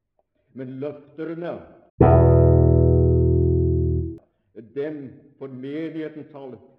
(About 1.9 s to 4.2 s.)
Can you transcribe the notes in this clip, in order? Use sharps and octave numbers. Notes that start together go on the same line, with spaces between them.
E2 B2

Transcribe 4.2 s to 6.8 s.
dem for menighetens tall,